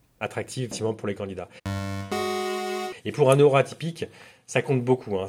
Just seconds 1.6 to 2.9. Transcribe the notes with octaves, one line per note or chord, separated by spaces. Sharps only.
G2
G#3 F#4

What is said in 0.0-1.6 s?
attractives pour les candidats.